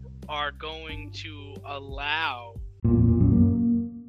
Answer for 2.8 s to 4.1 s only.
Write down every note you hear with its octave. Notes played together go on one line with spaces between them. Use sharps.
A#2
F2
A#2
F#2
A#3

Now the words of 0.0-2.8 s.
are going to allow